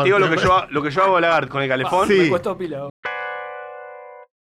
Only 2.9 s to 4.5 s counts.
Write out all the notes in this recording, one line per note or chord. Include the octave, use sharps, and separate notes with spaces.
B4 C5 D5 F#5 G#5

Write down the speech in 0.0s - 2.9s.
te digo lo que yo, lo que yo hago Lagarde con el calefón. Sí. Pila.